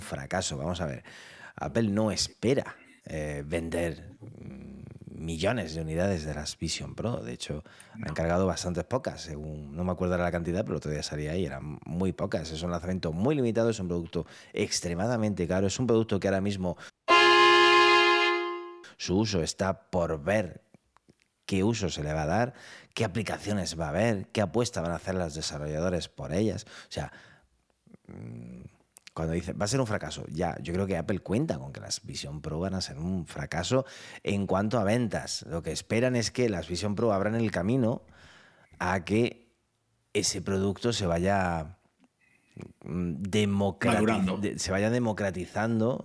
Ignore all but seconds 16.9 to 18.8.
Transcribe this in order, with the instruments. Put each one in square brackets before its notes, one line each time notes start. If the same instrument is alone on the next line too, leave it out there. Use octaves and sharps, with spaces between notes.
[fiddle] F4 G#4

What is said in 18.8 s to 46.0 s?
su uso está por ver qué uso se le va a dar, qué aplicaciones va a haber, qué apuesta van a hacer los desarrolladores por ellas. O sea, mm, cuando dice va a ser un fracaso, ya, yo creo que Apple cuenta con que las Vision Pro van a ser un fracaso en cuanto a ventas. Lo que esperan es que las Vision Pro abran el camino a que ese producto se vaya mm, se vaya democratizando,